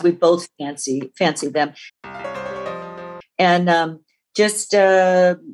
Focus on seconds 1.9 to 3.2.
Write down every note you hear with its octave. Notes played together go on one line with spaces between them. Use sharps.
C2
C2 F5
C#5
C2 C5
C#5
G3
C#5
F3 D#5
F3
F3